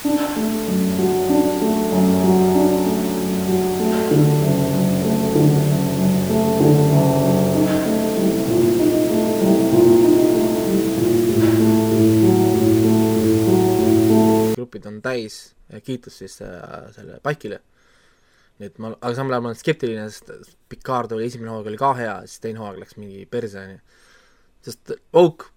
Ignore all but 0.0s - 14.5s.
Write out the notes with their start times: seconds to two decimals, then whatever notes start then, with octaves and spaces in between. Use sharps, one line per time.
0.05 D4
0.36 A3
0.68 F#2
0.98 F#3
1.29 D4
1.62 A3
1.92 F#2
2.23 F#3
2.55 D4
2.86 A3
3.17 F#2
3.48 F#3
3.80 A3
4.11 D3
4.42 F#1
4.73 F#2
5.04 A3
5.35 D3
5.67 F#1
5.98 F#2
6.29 A3
6.60 D3
6.92 F#1
7.23 F#2
7.54 D#4
7.86 A3
8.17 C2
8.48 A#2
8.79 D#4
9.10 A3
9.41 C2
9.72 A#2
10.04 D#4
10.35 A3
10.66 C2
10.97 A#2
11.28 A2
11.60 A3
11.91 A2
12.22 F#3
12.54 A2
12.84 A3
13.16 A2
13.47 F#3
13.78 A2
14.10 A3